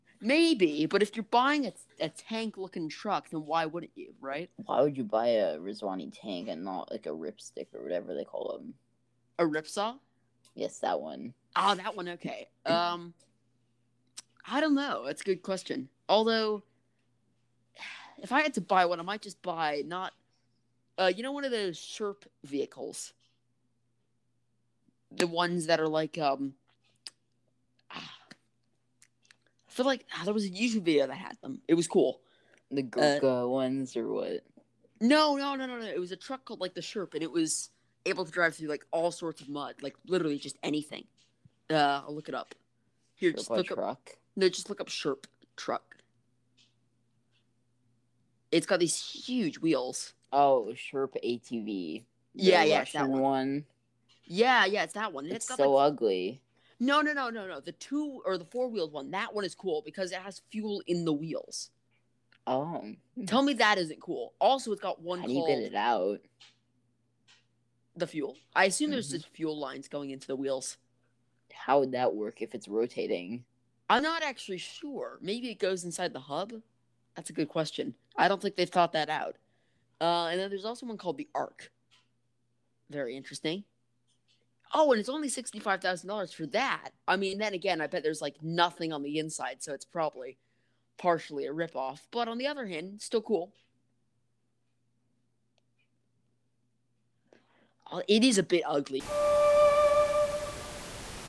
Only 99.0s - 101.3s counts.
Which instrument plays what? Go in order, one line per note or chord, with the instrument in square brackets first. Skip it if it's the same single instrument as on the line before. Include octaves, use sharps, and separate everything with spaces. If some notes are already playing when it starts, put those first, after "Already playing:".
[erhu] D5